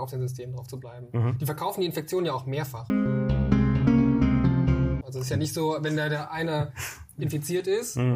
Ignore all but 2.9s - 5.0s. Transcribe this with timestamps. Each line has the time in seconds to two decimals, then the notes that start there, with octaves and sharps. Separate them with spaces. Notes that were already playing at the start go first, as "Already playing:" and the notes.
Already playing: G#3 C4
3.06 C3
3.29 C2
3.51 C3 G#3 C4
3.75 C#2
3.87 A#3 C#4
3.98 C3
4.21 C#2 G#3 C4
4.44 C3 F3
4.67 C#2 F3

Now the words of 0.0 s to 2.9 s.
auf dem System drauf zu bleiben. Mhm. Die verkaufen die Infektion ja auch mehrfach.